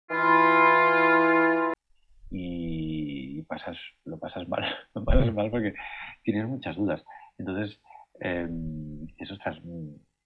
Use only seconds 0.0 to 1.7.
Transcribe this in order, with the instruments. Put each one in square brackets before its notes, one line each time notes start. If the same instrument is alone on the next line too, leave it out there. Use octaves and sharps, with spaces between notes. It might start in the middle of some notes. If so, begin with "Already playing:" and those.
[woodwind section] E3 E4 F4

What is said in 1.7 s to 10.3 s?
Y pasas, lo pasas mal, lo pasas mal porque tienes muchas dudas. Entonces, eh, eso estás,